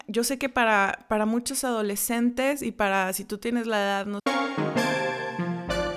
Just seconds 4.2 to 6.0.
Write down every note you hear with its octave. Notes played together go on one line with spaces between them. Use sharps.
C4 C#4 A#4 F5 C#6
D#3 F#3 G#3
C3 A#3 C5 A5 G#6 D7
F3
G#1 F3 D5 F#6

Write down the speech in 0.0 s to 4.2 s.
Yo sé que para, para muchos adolescentes y para si tú tienes la edad, no